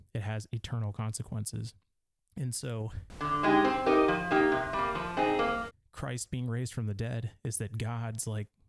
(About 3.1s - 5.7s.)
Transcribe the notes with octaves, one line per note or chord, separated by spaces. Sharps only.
D3
G#3 D#4 G4
C4
D#4 G4 A#4 D#5
F3
A#3 D#4 G4
C3
G3
A#3
F3
C4 D#4 G#4
A#3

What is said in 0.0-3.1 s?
It has eternal consequences. And so